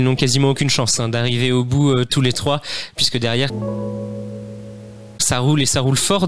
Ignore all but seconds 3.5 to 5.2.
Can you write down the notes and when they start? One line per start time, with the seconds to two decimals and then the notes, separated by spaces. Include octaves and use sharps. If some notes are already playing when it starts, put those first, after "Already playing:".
Already playing: A2 G#3 B3 F4 G#4 A4
3.62 C#5
3.68 B4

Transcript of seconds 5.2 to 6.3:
ça roule et ça roule fort